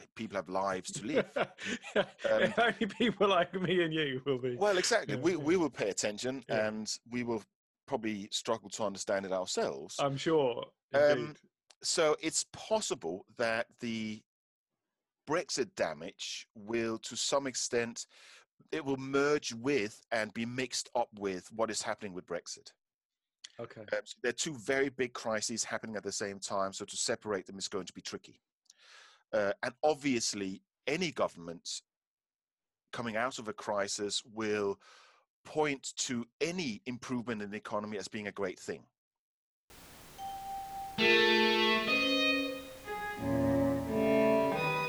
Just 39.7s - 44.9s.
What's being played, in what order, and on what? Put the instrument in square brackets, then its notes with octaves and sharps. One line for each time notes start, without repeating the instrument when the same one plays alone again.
[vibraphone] G5
[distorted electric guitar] A3 [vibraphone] F4 G#4 A#4
[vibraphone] C#4 B4 C5 [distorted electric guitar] D#5
[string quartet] G#4
[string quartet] E2 A#2 [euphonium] C#4
[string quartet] C#3 G3 [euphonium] A3
[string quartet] D#3 B4 D#6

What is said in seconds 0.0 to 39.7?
people have lives to live. um, Only people like me and you will be. Well, exactly. Yeah, we yeah. we will pay attention yeah. and we will probably struggle to understand it ourselves. I'm sure. Um, so it's possible that the Brexit damage will, to some extent, it will merge with and be mixed up with what is happening with Brexit. Okay. Um, so there are two very big crises happening at the same time, so to separate them is going to be tricky. Uh, and obviously, any government coming out of a crisis will point to any improvement in the economy as being a great thing.